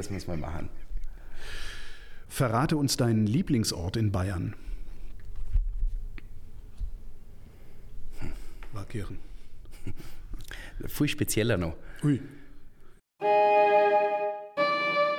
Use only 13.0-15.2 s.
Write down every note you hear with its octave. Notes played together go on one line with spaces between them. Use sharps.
G#4 D#5
D5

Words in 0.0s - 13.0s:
dass wir es mal machen. Verrate uns deinen Lieblingsort in Bayern. Warkirchen. Viel spezieller noch. Ui.